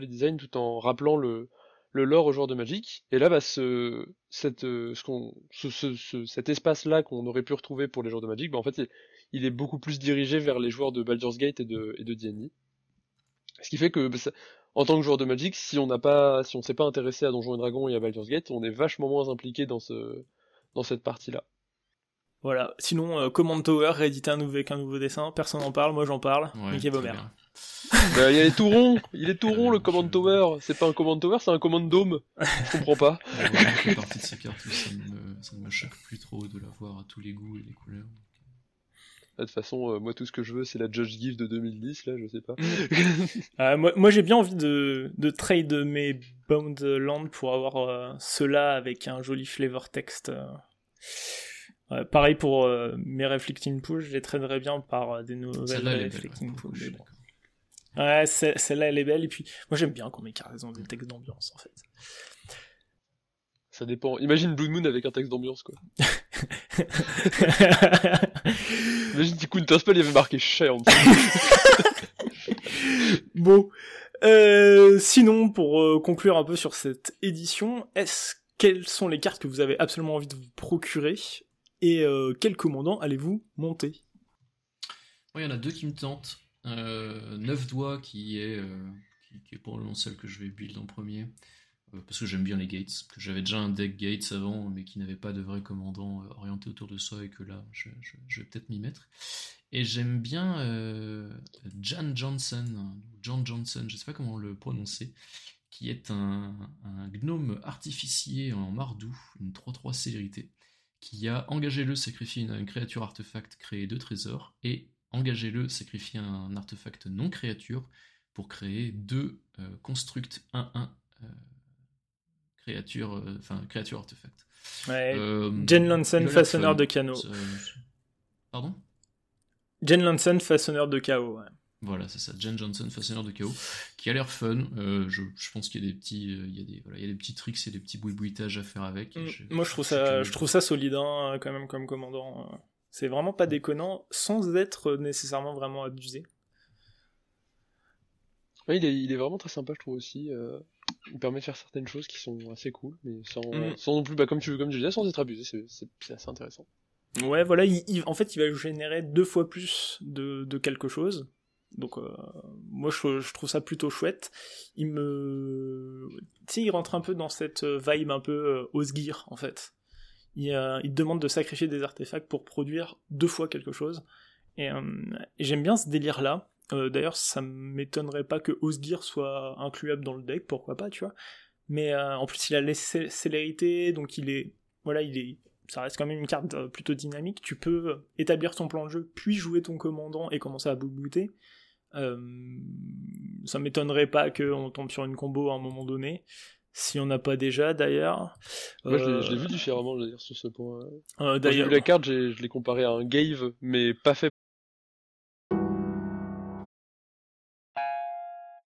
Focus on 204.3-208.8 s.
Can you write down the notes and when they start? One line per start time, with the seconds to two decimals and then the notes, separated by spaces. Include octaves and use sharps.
205.51 C#2 G2 E3 F#4
207.77 F5 G#5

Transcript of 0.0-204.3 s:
les designs tout en rappelant le le lore aux joueurs de Magic. Et là, bah, ce, cette, euh, ce ce, ce, ce- cet espace-là qu'on aurait pu retrouver pour les joueurs de Magic, bah, en fait, il, il est beaucoup plus dirigé vers les joueurs de Baldur's Gate et de, et de D&D. Ce qui fait que, bah, ça- en tant que joueur de Magic, si on n'a pas, si on s'est pas intéressé à Donjons et Dragons et à Baldur's Gate, on est vachement moins impliqué dans ce, dans cette partie-là. voilà. Sinon, euh, Command Tower réédité un nouveau avec un nouveau dessin, personne n'en parle, moi j'en parle. Ouais, bien. Bah, il est tout rond, il est tout rond le Command Tower. C'est pas un Command Tower, c'est un Command Dome. Je comprends pas. Ouais, partie de ces cartes où ça ne me, ça ne me choque plus trop de la voir à tous les goûts et les couleurs. De toute façon, euh, moi tout ce que je veux, c'est la Judge Gift de 2010, là, je sais pas. Euh, moi, moi j'ai bien envie de, de trade mes Bound Land pour avoir euh, ceux-là avec un joli flavor text. euh. Ouais, pareil pour euh, mes Reflecting Pool, je les traderais bien par euh, des nouvelles Celle-là, elle est belle. Reflecting ouais, pour Pool. le coup, je mais suis bon. d'accord. Ouais, c'est- celle-là elle est belle et puis moi j'aime bien quand mes cartes ont des textes d'ambiance en fait. Ça dépend. Imagine Blue Moon avec un texte d'ambiance, quoi. Imagine si Counterspell, il y avait marqué cher en dessous. bon, euh, sinon pour euh, conclure un peu sur cette édition, est-ce quelles sont les cartes que vous avez absolument envie de vous procurer? Et euh, quel commandant allez-vous monter? Moi, il y en a deux qui me tentent. Euh, Neuf doigts qui est, euh, qui, qui est probablement celle que je vais build en premier. Euh, parce que j'aime bien les gates. Que j'avais déjà un deck gates avant, mais qui n'avait pas de vrai commandant euh, orienté autour de ça, et que là, je, vais peut-être m'y mettre. Et j'aime bien euh, Jan Johnson, John Johnson, je sais pas comment le prononcer, qui est un, gnome artificier en mardou, une 3-3 célérité, qui a engagé-le, sacrifié une, une créature artefact, créé deux trésors, et engagez-le, sacrifier un artefact non créature pour créer deux constructs 1-1 euh, créatures, euh, enfin créatures artefact. Ouais. Euh, Jen l'air façonneur de canaux. Pardon? Jen Lansen, façonneur de chaos. Ouais. Voilà, c'est ça, Jen Johnson, façonneur de chaos, qui a l'air fun. Euh, je, je pense qu'il y a des petits, euh, il y a des, voilà, il y a des petits tricks et des petits boui-boutages à faire avec. Mm, je- Moi, je trouve ça, je trouve ça solide, hein, quand même, comme commandant. C'est vraiment pas déconnant, sans être nécessairement vraiment abusé. Ouais, il, est, il est vraiment très sympa, je trouve aussi. euh, il permet de faire certaines choses qui sont assez cool, mais sans, Mm. sans non plus, bah, comme tu comme tu disais, sans être abusé. C'est, c'est, c'est assez intéressant. Ouais, voilà, il, il- en fait, il va générer deux fois plus de, de quelque chose. Donc, euh, moi, je, je trouve ça plutôt chouette. Il me, tu sais, il rentre un peu dans cette vibe un peu euh, en fait. Il, euh, il te demande de sacrifier des artefacts pour produire deux fois quelque chose. Et, euh, et j'aime bien ce délire-là. Euh, D'ailleurs, ça m'étonnerait pas que Osgir soit incluable dans le deck, pourquoi pas, tu vois. Mais euh, en plus, il a cé- célérité, donc il est, voilà, il est ça reste quand même une carte euh, plutôt dynamique. Tu peux établir ton plan de jeu, puis jouer ton commandant et commencer à boubouter. Euh, ça m'étonnerait pas qu'on tombe sur une combo à un moment donné. Si on n'a pas déjà, d'ailleurs. Moi, je l'ai vu différemment, je veux dire, sur ce point. Euh, d'ailleurs, j'ai vu la carte, je l'ai comparé à un Gave, mais pas fait